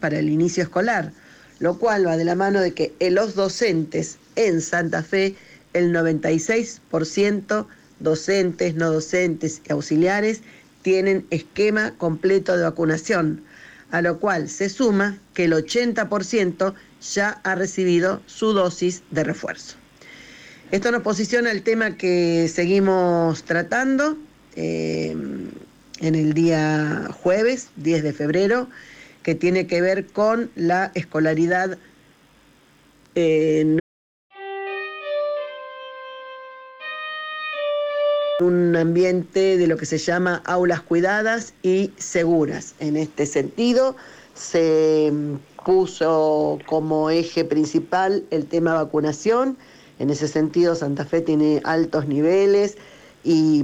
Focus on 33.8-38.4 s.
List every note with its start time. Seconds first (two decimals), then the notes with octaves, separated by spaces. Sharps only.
34.32 G4
34.67 D#5
35.02 D5
35.39 C5
36.80 D#5
37.52 D5
37.88 D5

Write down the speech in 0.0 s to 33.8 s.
para el inicio escolar, lo cual va de la mano de que los docentes en Santa Fe, el 96% docentes, no docentes y auxiliares tienen esquema completo de vacunación, a lo cual se suma que el 80% ya ha recibido su dosis de refuerzo. Esto nos posiciona el tema que seguimos tratando eh, en el día jueves, 10 de febrero, que tiene que ver con la escolaridad en